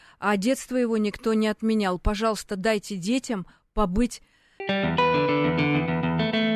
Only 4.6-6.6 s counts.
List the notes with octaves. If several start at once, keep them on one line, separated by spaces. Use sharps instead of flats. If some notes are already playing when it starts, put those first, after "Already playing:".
Already playing: G4
G3
E2
E2 B4
D3
D3
E2
D3
E2
E2
E2
A3
A3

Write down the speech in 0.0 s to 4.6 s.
а детство его никто не отменял. Пожалуйста, дайте детям побыть